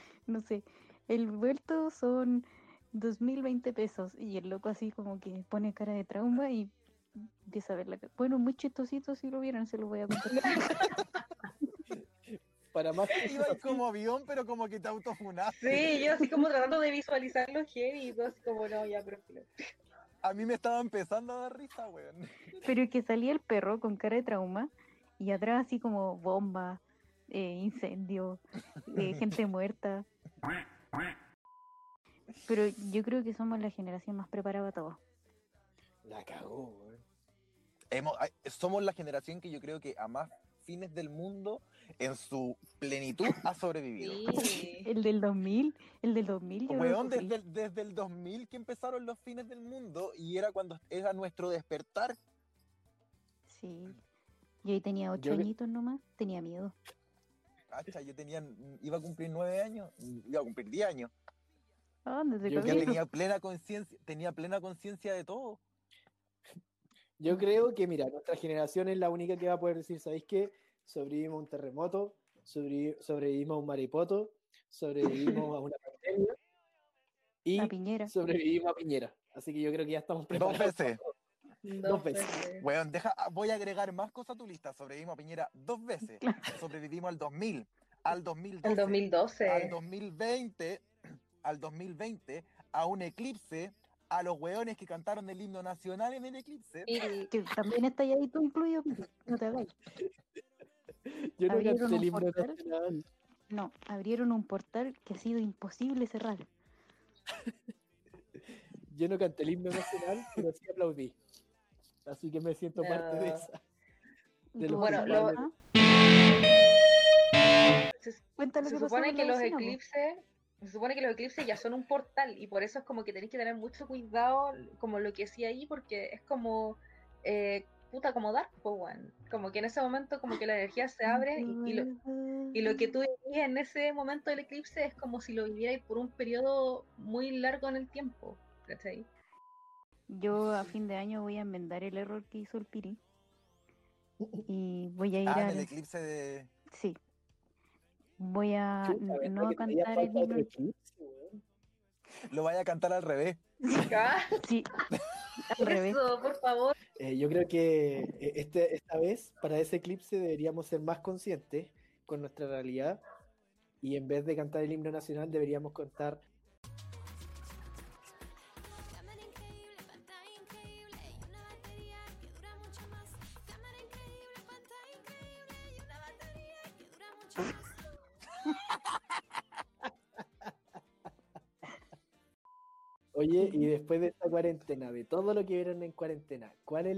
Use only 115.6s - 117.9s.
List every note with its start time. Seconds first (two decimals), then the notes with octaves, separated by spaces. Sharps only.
115.75 F2 A3
116.43 D#5
117.34 D3 E5